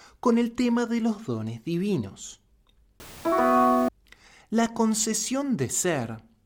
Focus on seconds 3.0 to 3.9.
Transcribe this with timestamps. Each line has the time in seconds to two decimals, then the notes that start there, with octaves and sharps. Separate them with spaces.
3.25 E4
3.32 F#4
3.38 B3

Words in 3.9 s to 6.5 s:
La concesión de ser,